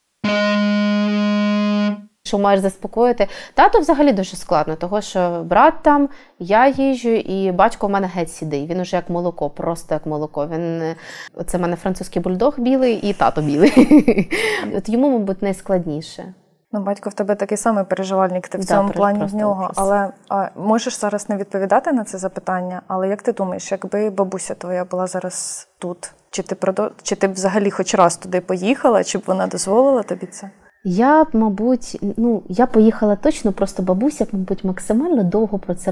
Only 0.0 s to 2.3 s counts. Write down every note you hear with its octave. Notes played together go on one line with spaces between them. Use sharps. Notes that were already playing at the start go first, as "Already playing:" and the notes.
G#3 D#5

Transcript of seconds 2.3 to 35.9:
що маєш заспокоїти. Тато взагалі дуже складно, того що брат там, я їжджу, і батько в мене геть сідий. Він уже як молоко, просто як молоко. Він Це в мене французький бульдог білий і тато білий. От йому, мабуть, найскладніше. Ну, батько в тебе такий самий переживальник, ти в да, цьому плані в нього. Просто. Але а, можеш зараз не відповідати на це запитання. Але як ти думаєш, якби бабуся твоя була зараз тут, чи ти продов... чи ти взагалі хоч раз туди поїхала, чи б вона дозволила тобі це? Я б, мабуть, ну я поїхала точно, просто бабуся, б, мабуть, максимально довго про це